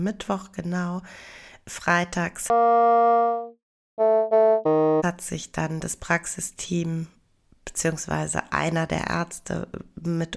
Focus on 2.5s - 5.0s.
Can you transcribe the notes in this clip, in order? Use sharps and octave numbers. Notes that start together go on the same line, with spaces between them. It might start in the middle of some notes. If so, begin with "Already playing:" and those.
Already playing: A#3
A3
A3
D#3